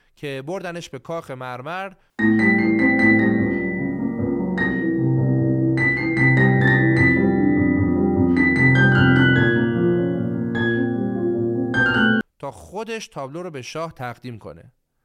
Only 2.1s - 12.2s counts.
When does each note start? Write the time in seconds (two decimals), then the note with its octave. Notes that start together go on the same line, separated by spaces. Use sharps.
2.19 A2 A#6
2.39 G3 B6
2.58 E3 C7
2.79 C4 B6
2.99 A2 B6
3.19 G3 A#6
3.39 C#2
3.58 F#3
3.78 C#3
3.99 A#3
4.19 C#2
4.39 F#3
4.58 C2 A#6
4.77 E3
4.98 C3
5.17 C2
5.38 C2
5.58 E3
5.77 C#2 B6
5.97 E3 C7
6.17 C3 B6
6.37 G3 A#6
6.56 C#2 A6
6.67 A#6
6.77 E3
6.97 F2 B6
7.16 G3
7.37 D3
7.56 F2
7.77 F2
7.96 G3
8.16 F2
8.36 D#3 B6
8.56 C3 B6
8.75 G3 G6
8.92 F#6
8.95 F2 F6
9.16 D#3 F#6
9.36 A#2 G#6
9.55 A#3
9.75 F3
9.96 C#4
10.15 A#2
10.35 A#3
10.55 A#2 G#6
10.75 C4
10.95 G3
11.15 F4
11.34 A#2
11.55 C4
11.74 B2 G6
11.86 F6
11.94 A3 F#6